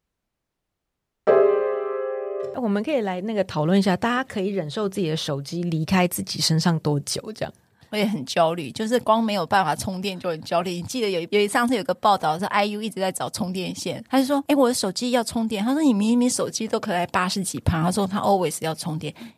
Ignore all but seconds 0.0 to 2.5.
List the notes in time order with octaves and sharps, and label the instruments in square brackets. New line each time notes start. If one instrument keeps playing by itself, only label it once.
[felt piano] G4 G#4 C5 D5 E5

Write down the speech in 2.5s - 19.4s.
我们可以来那个讨论一下，大家可以忍受自己的手机离开自己身上多久？这样我也很焦虑，就是光没有办法充电就很焦虑。你记得有有一上次有个报道是 IU 一直在找充电线，他就说：“哎，我的手机要充电。”他说：“你明明手机都可以八十几趴。”他说：“他 always 要充电。”